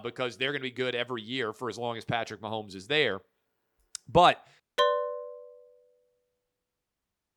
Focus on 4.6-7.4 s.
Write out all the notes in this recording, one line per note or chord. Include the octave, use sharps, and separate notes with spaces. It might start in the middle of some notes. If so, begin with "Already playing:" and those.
B4 D5 C6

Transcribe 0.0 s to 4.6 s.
because they're going to be good every year for as long as Patrick Mahomes is there. But